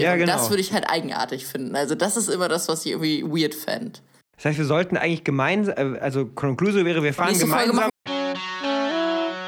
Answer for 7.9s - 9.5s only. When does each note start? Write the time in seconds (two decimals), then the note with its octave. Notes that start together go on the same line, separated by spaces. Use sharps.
8.07 F#3 C#4
8.35 F#3
8.63 A3 C#4
8.91 F#3 E4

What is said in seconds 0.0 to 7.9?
Ja, genau. Und das würde ich halt eigenartig finden. Also das ist immer das, was ich irgendwie weird fände. Das heißt, wir sollten eigentlich gemeinsam, äh, also Conclusio wäre, wir fahren Nächste gemeinsam Folge